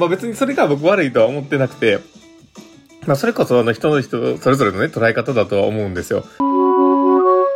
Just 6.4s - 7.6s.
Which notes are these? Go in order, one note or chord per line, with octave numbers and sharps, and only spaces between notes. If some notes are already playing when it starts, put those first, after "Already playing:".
Already playing: C#4 B5
F#4
C#4
F#4
D#6
C#5 C#6